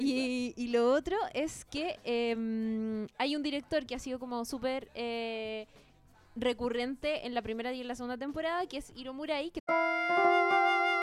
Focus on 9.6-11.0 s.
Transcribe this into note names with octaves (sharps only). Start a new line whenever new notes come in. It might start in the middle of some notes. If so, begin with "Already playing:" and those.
E4 F5
F4
G4
F4
G4